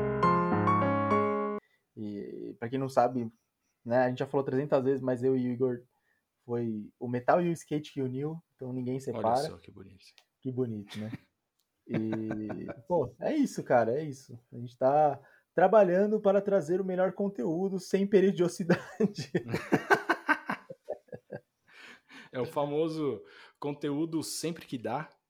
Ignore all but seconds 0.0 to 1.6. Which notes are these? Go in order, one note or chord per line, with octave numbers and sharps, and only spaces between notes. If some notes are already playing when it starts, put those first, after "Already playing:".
Already playing: C2 G#3
F3 C6
G#2
C#6
C#4
G#3 C#6